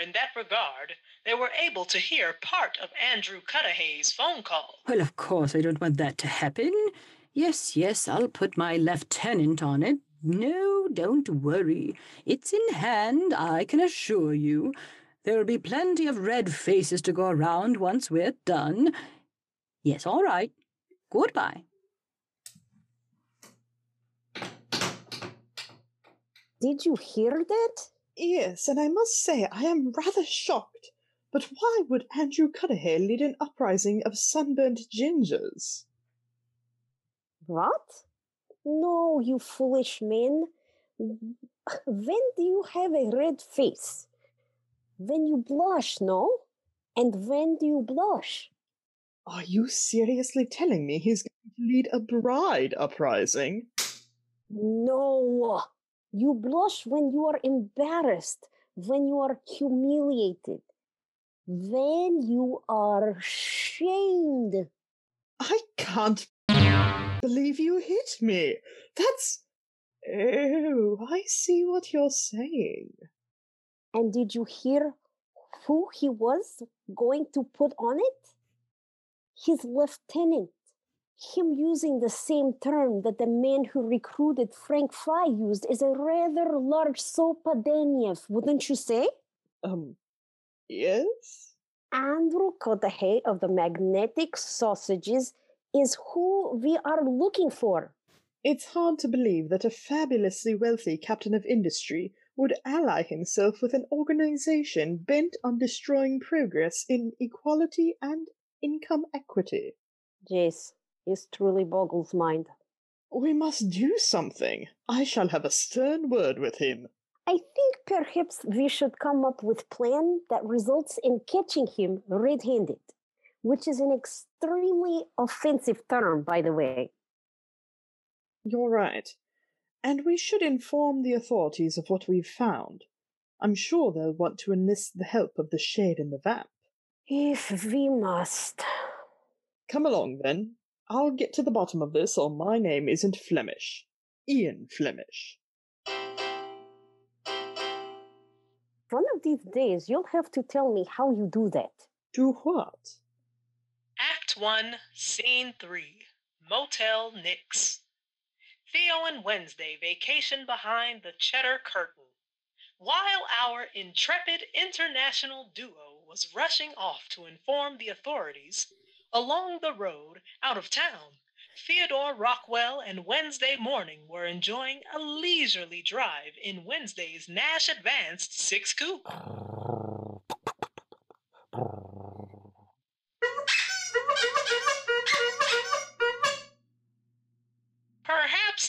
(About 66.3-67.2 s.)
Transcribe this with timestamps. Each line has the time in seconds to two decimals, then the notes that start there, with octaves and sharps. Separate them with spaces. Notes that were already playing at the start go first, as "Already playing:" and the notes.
66.49 G#3
66.54 C#3
66.59 G2